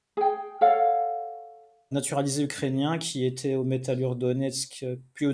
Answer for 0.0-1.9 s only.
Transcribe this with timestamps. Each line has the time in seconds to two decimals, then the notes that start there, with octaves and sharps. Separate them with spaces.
0.17 G#4 G5
0.61 A4 C#5 F5 F#5